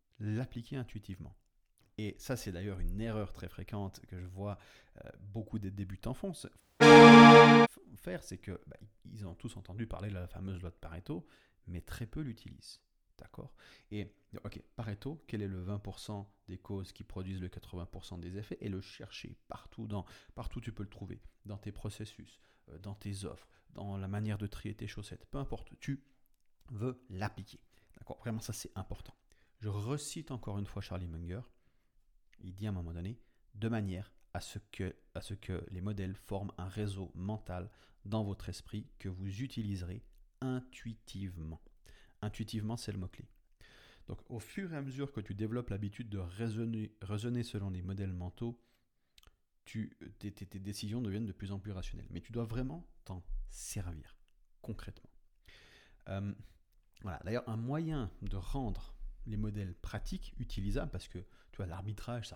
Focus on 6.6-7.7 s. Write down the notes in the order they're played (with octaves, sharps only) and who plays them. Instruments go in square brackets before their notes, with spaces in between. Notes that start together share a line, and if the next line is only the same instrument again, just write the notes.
[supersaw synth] D3 A#3 A#4 G#5 D6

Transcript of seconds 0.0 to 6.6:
l'appliquer intuitivement. Et ça, c'est d'ailleurs une erreur très fréquente que je vois euh, beaucoup des débutants font,